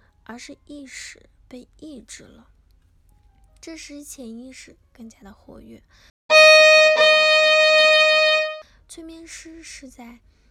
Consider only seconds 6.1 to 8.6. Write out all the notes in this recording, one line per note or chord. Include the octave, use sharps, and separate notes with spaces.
D#5
D#5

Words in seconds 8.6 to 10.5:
催眠师是在